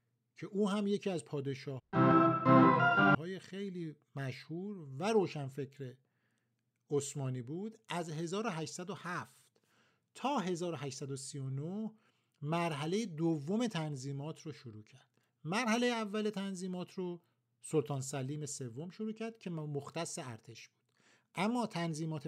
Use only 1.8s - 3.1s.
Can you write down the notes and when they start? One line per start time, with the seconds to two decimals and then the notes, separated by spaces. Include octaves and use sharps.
1.93 C3 E3 G3
2.11 E4
2.45 C3 E3 G3 C4
2.63 B4
2.80 F5
2.97 D3 G3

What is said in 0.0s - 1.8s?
که او هم یکی از پادشاه